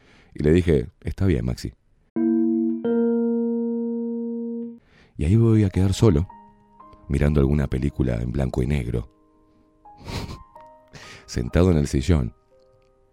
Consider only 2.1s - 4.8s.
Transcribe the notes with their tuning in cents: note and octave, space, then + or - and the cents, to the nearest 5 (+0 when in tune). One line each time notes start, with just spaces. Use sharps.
A#3 +0 E4 +0
A#3 +0 A#4 +0